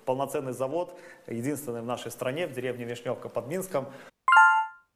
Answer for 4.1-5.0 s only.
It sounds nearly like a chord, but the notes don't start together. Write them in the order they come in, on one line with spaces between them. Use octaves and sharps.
C6 F6 A5